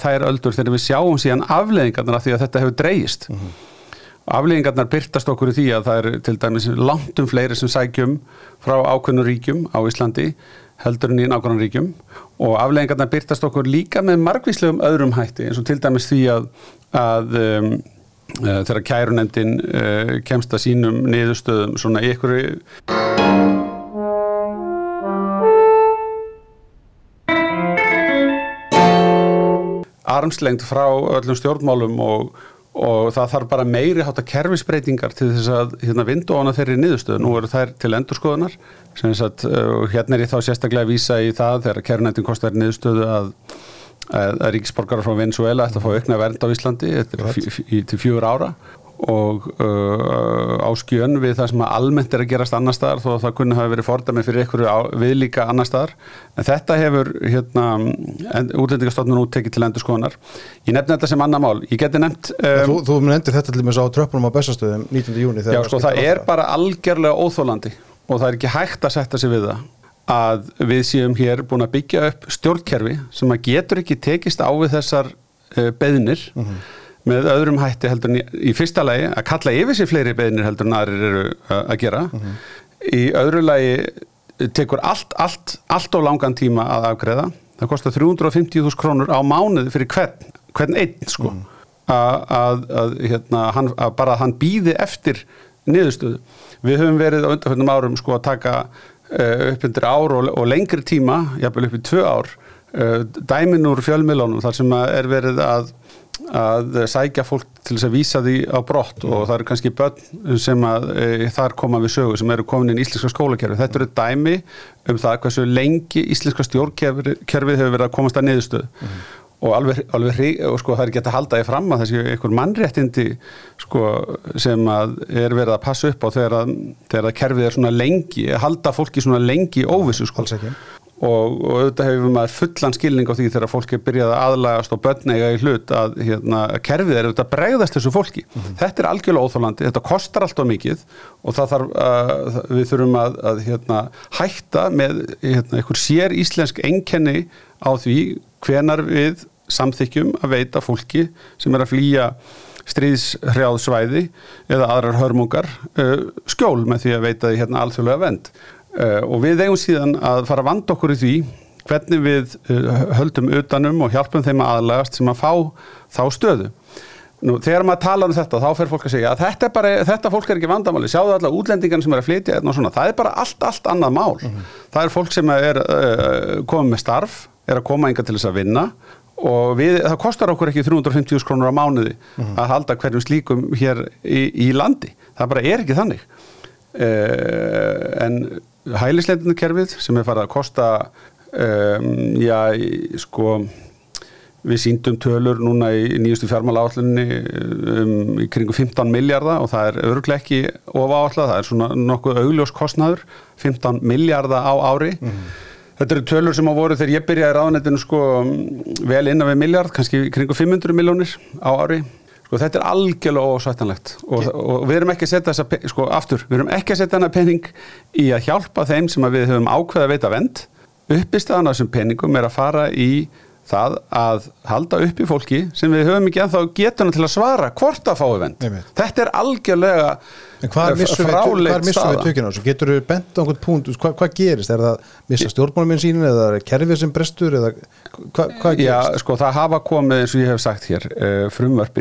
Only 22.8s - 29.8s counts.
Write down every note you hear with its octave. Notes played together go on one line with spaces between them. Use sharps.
A2 D#3 F#3 B3 F4
G2 G#3 A#3 F4 G#5
G#3
F4
G3
A4
E4
F3
A4
E4
C#4
A5
F3 G4 A4 C#5